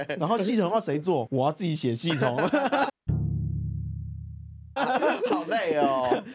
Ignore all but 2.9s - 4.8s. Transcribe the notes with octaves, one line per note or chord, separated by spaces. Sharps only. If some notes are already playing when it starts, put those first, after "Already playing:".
D#2 A2 D3 F3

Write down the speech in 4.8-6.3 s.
好累哦。